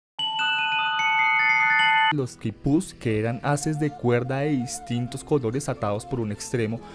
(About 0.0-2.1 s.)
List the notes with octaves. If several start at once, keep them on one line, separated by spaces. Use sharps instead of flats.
A5 F#7
D#6 F#6 E7
A5 D#7
D#7
D#6 F#6
A5 C#7
D#6 F#6 C7
A5 A6
C7
D#6 F#6 C7
A6
A5 F#7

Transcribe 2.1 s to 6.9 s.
los quipús que eran haces de cuerda de distintos colores atados por un extremo